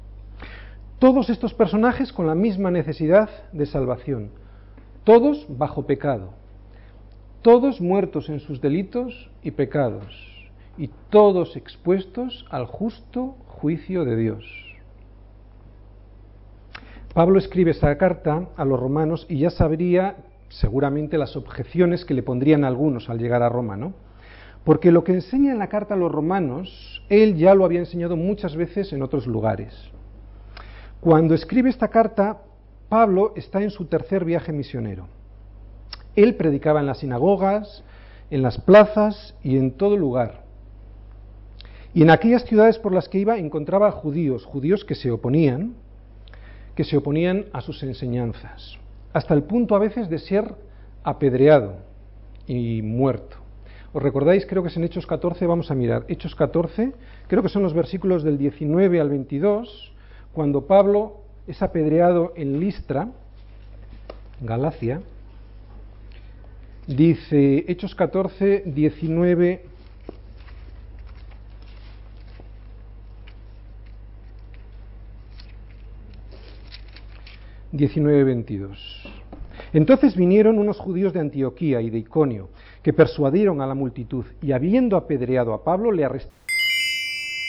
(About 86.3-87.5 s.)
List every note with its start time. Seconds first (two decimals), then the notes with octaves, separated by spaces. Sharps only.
86.49 C7
86.59 F#7
86.70 D7
86.80 E7